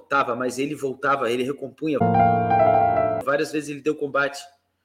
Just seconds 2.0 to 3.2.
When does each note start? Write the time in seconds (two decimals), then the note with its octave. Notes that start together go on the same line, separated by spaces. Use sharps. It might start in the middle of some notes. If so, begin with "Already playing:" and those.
Already playing: A2 F3 A#3 F5
2.14 G5
2.19 F5
2.50 G5
2.59 E5
2.66 F5
2.74 G5
2.81 F5
2.96 E5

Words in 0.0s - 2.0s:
Estava, mas ele voltava, ele recompunha.